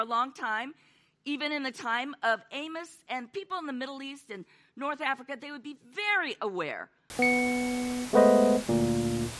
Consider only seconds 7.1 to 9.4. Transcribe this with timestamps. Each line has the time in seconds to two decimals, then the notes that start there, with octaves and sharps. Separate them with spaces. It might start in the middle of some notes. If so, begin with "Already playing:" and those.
7.19 B3 C#7
8.13 G#3 A3 B3 B4 C5 D#5
8.69 D2 A#2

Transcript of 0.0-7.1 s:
long time, even in the time of Amos and people in the Middle East and North Africa. They would be very aware